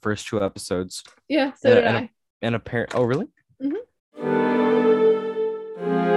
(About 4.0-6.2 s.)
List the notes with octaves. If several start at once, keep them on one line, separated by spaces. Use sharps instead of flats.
D#3 G3 B3 D4 A4
F3 G#3 C4 G#4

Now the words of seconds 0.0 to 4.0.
first two episodes Yeah, so Yeah, did and I. and apparent oh really Mhm.